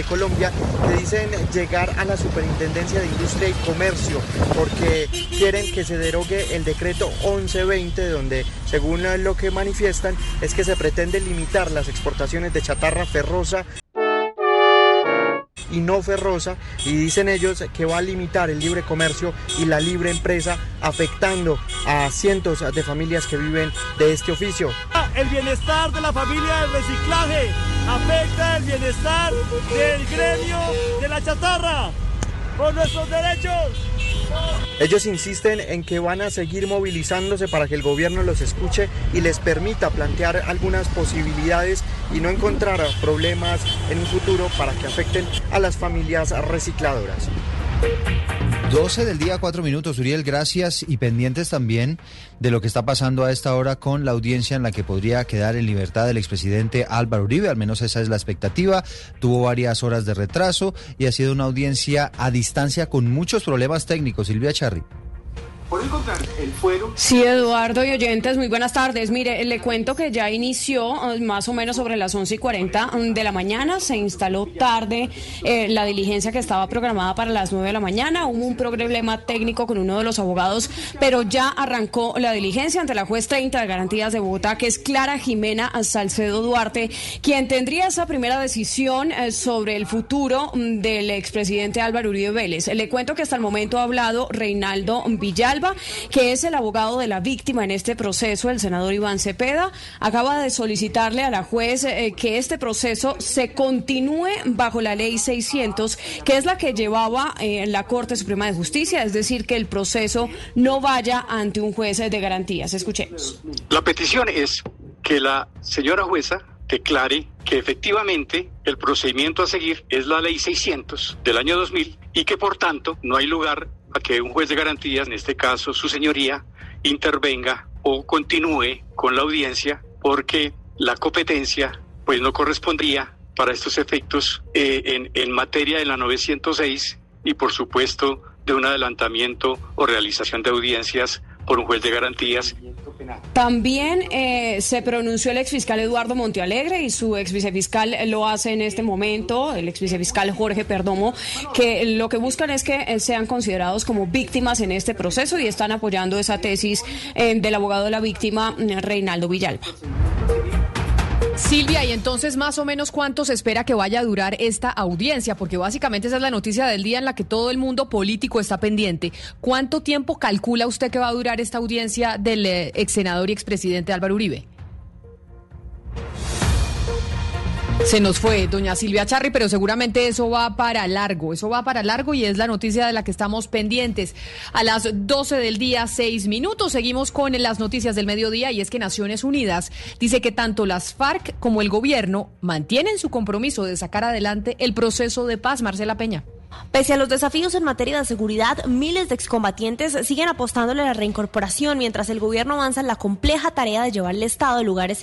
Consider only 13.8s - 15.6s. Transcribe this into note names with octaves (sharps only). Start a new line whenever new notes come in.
A3 D#4 F#4 A4
F#4 G#4 D5
A#2 C#3 E3 D4 A#4 C#5